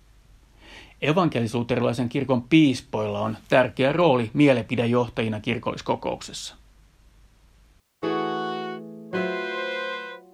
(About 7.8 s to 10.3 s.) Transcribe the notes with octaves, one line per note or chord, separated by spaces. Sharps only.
E3 A3 F#4 G#4
F#3 F4 B4 C5 E5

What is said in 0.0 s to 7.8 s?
Evankelisuuterilaisen kirkon piispoilla on tärkeä rooli mielipidejohtajina kirkolliskokouksessa.